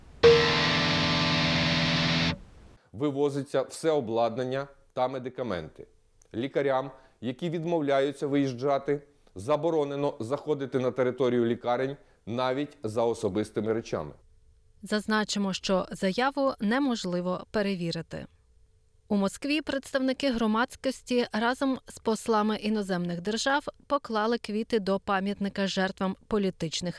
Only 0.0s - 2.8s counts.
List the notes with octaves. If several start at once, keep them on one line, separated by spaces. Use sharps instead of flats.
E2 D3 A#4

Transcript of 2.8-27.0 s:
вивозиться все обладнання та медикаменти. Лікарям, які відмовляються виїжджати, заборонено заходити на територію лікарень навіть за особистими речами. Зазначимо, що заяву неможливо перевірити. У Москві представники громадськості разом з послами іноземних держав поклали квіти до пам'ятника жертвам політичних